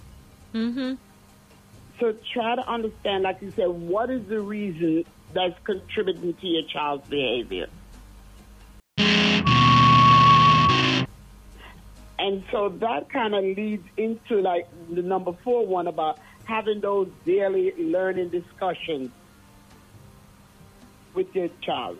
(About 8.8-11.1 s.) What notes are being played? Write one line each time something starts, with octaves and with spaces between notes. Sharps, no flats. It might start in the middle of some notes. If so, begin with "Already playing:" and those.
F2 G#3
D#2 B2 C#6
C3 F#3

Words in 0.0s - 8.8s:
Mm-hmm. So try to understand, like you said, what is the reason that's contributing to your child's behavior.